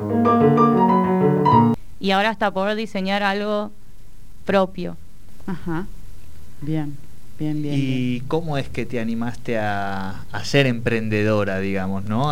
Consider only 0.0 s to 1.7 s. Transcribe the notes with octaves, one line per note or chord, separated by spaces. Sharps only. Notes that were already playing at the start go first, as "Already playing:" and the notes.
Already playing: G#2
A#3
A#3 D6
D3
A#3 D6
F#3
A#5
F#3 B5
F#3
D3
D3
B5
A#2 A#5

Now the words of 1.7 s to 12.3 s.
y ahora hasta poder diseñar algo propio. Ajá, bien. ¿Y cómo es que te animaste a, ser emprendedora, digamos, ¿no?